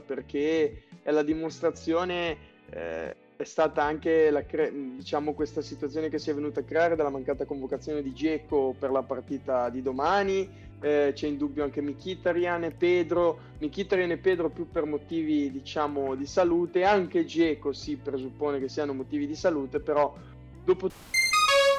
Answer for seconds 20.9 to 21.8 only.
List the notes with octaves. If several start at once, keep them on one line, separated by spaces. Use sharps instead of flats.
C7
D#6
C#5